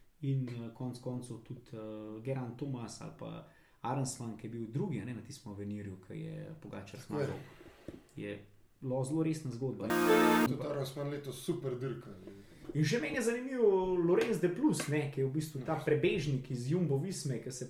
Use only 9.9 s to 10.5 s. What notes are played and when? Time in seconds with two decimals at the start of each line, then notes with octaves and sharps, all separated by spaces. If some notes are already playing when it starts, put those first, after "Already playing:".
Already playing: F3 A#3 D#4
10.06 A4